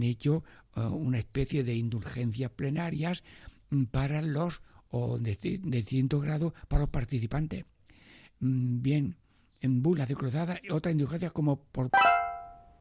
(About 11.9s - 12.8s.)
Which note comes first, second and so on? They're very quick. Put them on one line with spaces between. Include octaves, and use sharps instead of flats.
G5 B5 E6 F5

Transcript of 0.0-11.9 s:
hecho eh, una especie de indulgencias plenarias mm, para los o de, distinto grado para los participantes. Mm, bien, en bulas de cruzada y otra indulgencia como por